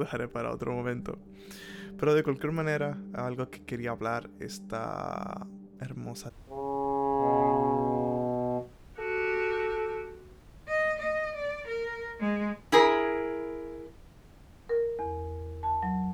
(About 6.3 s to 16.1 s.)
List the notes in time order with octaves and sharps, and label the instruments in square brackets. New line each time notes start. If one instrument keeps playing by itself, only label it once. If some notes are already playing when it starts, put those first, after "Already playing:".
[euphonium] C#3
[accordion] B2
[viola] F#4 G4 [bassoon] A4
[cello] D#5
D#5
D5
A#4
G#3
[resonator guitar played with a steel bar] E4 G#4 A#4
[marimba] A#4
E2
A5
F#3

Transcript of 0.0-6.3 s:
dejaré para otro momento. Pero de cualquier manera, algo que quería hablar esta hermosa